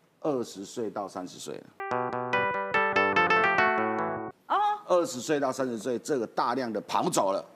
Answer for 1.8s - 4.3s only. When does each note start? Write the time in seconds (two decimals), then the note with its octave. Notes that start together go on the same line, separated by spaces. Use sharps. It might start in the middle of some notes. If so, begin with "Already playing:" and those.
Already playing: G4
1.91 B2
2.13 B2
2.33 G3 B4
2.54 G3
2.74 G3 A4
2.96 G2 A4
3.16 F3 A4
3.30 A4
3.37 A3
3.44 G4
3.58 A3 F#4
3.78 A2
3.99 E3